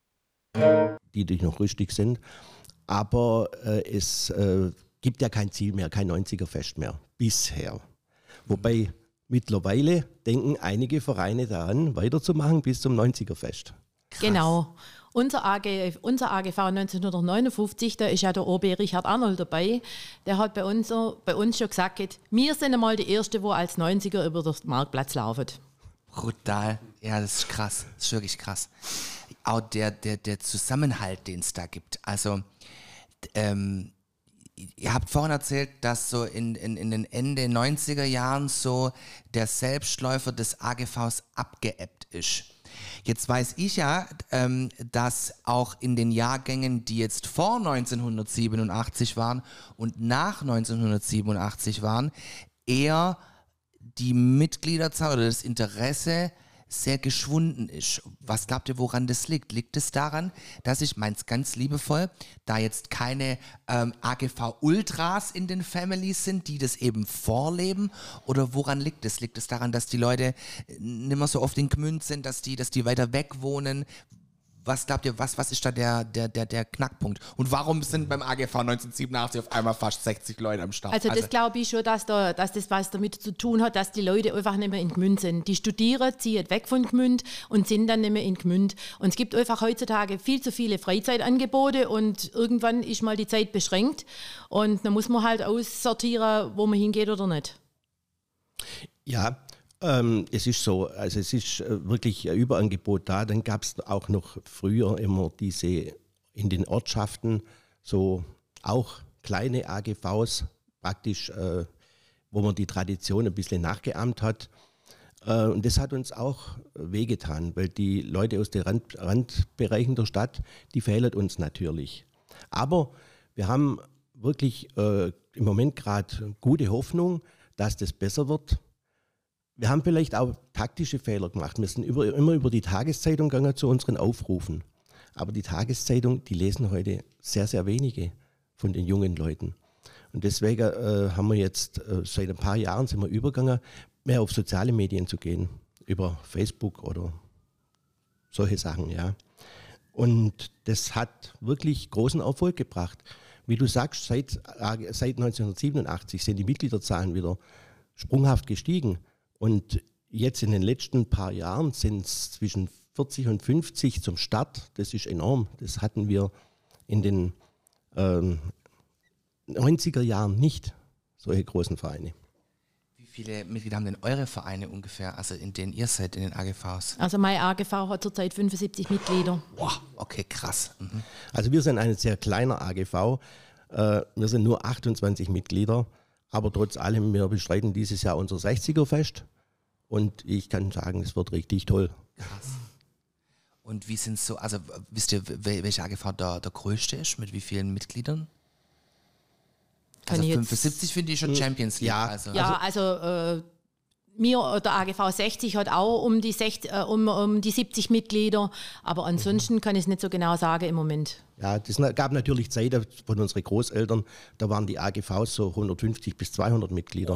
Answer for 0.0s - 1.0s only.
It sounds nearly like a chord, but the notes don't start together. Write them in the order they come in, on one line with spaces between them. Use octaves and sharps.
A2 D#3 D#4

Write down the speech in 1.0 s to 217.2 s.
die, die noch rüstig sind aber äh, es äh, gibt ja kein Ziel mehr, kein 90er-Fest mehr bisher. Wobei mittlerweile denken einige Vereine daran, weiterzumachen bis zum 90er-Fest. Genau. Unser, AG, unser AGV 1959, da ist ja der OB Richard Arnold dabei, der hat bei uns, bei uns schon gesagt, wir sind einmal die Erste, wo als 90er über den Marktplatz laufen. Brutal. Ja, das ist krass. Das ist wirklich krass. Auch der, der, der Zusammenhalt, den es da gibt. Also, ähm, ihr habt vorhin erzählt, dass so in, in, in den Ende 90er Jahren so der Selbstläufer des AGVs abgeebbt ist. Jetzt weiß ich ja, ähm, dass auch in den Jahrgängen, die jetzt vor 1987 waren und nach 1987 waren, eher die Mitgliederzahl oder das Interesse sehr geschwunden ist. Was glaubt ihr, woran das liegt? Liegt es daran, dass ich, meins ganz liebevoll, da jetzt keine ähm, AGV-Ultras in den Families sind, die das eben vorleben? Oder woran liegt es? Liegt es daran, dass die Leute äh, nicht mehr so oft in Gmünd sind, dass die, dass die weiter weg wohnen? Was glaubt ihr, was, was ist da der, der, der, der Knackpunkt? Und warum sind beim AGV 1987 auf einmal fast 60 Leute am Start? Also, das also glaube ich schon, dass, da, dass das was damit zu tun hat, dass die Leute einfach nicht mehr in Gmünd sind. Die studieren, ziehen weg von Gmünd und sind dann nicht mehr in Gmünd. Und es gibt einfach heutzutage viel zu viele Freizeitangebote und irgendwann ist mal die Zeit beschränkt und dann muss man halt aussortieren, wo man hingeht oder nicht. Ja, ähm, es ist so, also es ist äh, wirklich ein Überangebot da. Dann gab es auch noch früher immer diese in den Ortschaften so auch kleine AGVs, praktisch, äh, wo man die Tradition ein bisschen nachgeahmt hat. Äh, und das hat uns auch wehgetan, weil die Leute aus den Rand, Randbereichen der Stadt, die fehlen uns natürlich. Aber wir haben wirklich äh, im Moment gerade gute Hoffnung, dass das besser wird wir haben vielleicht auch taktische Fehler gemacht. Wir sind über, immer über die Tageszeitung gegangen zu unseren Aufrufen. Aber die Tageszeitung, die lesen heute sehr, sehr wenige von den jungen Leuten. Und deswegen äh, haben wir jetzt äh, seit ein paar Jahren sind wir übergegangen, mehr auf soziale Medien zu gehen, über Facebook oder solche Sachen, ja. Und das hat wirklich großen Erfolg gebracht. Wie du sagst, seit, äh, seit 1987 sind die Mitgliederzahlen wieder sprunghaft gestiegen. Und jetzt in den letzten paar Jahren sind es zwischen 40 und 50 zum Start. Das ist enorm. Das hatten wir in den ähm, 90er Jahren nicht, solche großen Vereine. Wie viele Mitglieder haben denn eure Vereine ungefähr, also in denen ihr seid, in den AGVs? Also mein AGV hat zurzeit 75 Mitglieder. Wow, okay, krass. Mhm. Also wir sind ein sehr kleiner AGV. Äh, wir sind nur 28 Mitglieder. Aber trotz allem, wir bestreiten dieses Jahr unser 60er-Fest. Und ich kann sagen, es wird richtig toll. Krass. Und wie sind so, also wisst ihr, welche AGV da der größte ist? Mit wie vielen Mitgliedern? Also 75 finde ich schon hm, Champions League. Ja, also, ja, also, also äh, mir, der AGV 60 hat auch um die, 60, äh, um, um die 70 Mitglieder, aber ansonsten kann ich es nicht so genau sagen im Moment. Ja, es gab natürlich Zeiten von unseren Großeltern, da waren die AGVs so 150 bis 200 Mitglieder.